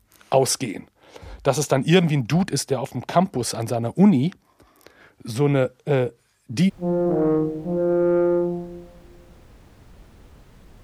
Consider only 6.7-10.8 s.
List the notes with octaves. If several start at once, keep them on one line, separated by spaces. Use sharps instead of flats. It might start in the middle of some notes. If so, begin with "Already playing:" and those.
F3
D#3
F3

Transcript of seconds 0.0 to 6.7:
ausgehen. Dass es dann irgendwie ein Dude ist, der auf dem Campus an seiner Uni so eine, äh, die